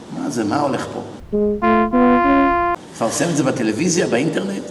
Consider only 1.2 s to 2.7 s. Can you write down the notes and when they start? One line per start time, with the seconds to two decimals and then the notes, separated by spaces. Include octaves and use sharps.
1.32 G#3
1.63 A3 F4
1.93 B3 F4
2.24 C#4